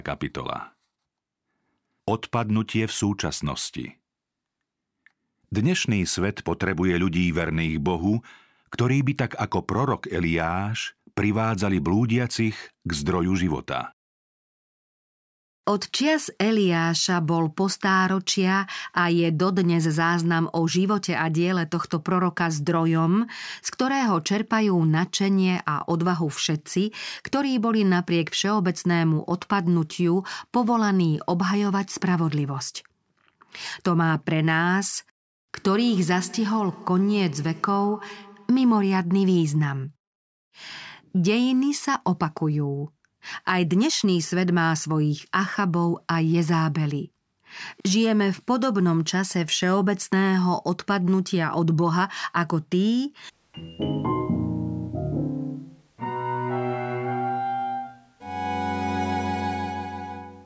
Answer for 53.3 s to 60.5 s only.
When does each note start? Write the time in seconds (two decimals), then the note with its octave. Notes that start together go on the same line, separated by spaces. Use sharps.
53.54 E2 F7
53.79 G1 G#3 C4 D#4 F#7
54.04 E1 B2 D#3 A5 C6
54.29 F2 A#2 D#3 A#3
54.93 D1 D#5 F5
55.12 D3 E3 C4
56.01 B2 B4 A#5
56.50 E5 F#5 G5
57.05 F5 G5
58.25 F#2 G#3 B4 F#5 G#5